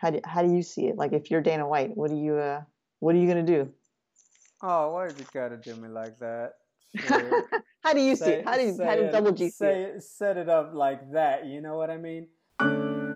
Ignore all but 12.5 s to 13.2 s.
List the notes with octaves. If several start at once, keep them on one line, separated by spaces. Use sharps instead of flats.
D3 A3 C#4 D6 F#6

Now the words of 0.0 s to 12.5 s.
How do how do you see it? Like if you're Dana White, what do you uh, what are you gonna do? Oh, why did you gotta do me like that? how do you say, see it? How do you, how do double G say it? Set it up like that. You know what I mean?